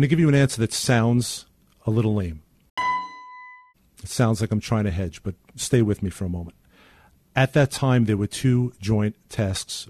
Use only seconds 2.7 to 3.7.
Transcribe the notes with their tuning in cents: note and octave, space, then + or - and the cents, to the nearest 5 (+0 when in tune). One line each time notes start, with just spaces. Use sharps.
B5 +20